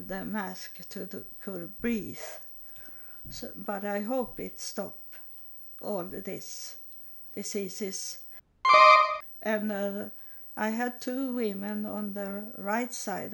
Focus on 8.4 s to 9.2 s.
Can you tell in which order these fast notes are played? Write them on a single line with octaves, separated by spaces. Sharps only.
C6 D6 D#5